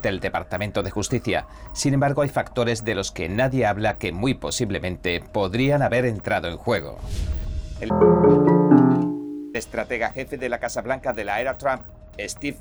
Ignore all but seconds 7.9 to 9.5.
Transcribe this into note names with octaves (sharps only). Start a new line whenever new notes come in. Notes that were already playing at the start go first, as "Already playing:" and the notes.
Already playing: E1
F3 G#4
D3 G#4
F3 F4
C3 D4